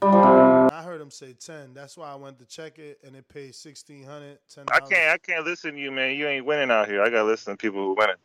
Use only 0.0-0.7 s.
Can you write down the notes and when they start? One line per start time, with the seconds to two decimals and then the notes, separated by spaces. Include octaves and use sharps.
0.02 G3
0.12 F3
0.23 C3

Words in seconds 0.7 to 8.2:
I heard him say ten. That's why I went to check it, and it paid sixteen hundred. Ten. I can't. I can't listen to you, man. You ain't winning out here. I gotta listen to people who winning.